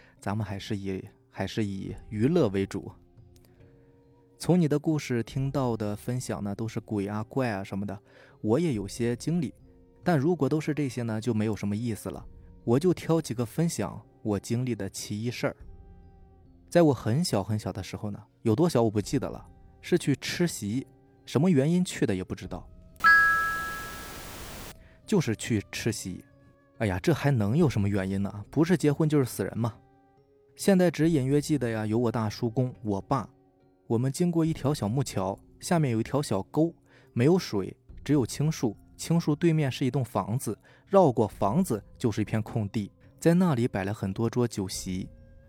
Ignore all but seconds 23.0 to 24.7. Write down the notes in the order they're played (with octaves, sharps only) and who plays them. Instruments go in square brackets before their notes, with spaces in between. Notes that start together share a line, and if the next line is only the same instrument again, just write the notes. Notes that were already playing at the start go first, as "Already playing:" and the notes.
[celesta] E6 G#6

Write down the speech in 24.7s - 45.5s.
就是去吃席。哎呀，这还能有什么原因呢？不是结婚就是死人嘛。现在只隐约记得呀，有我大叔公、我爸，我们经过一条小木桥，下面有一条小沟，没有水，只有青树，青树对面是一栋房子，绕过房子就是一片空地，在那里摆了很多桌酒席。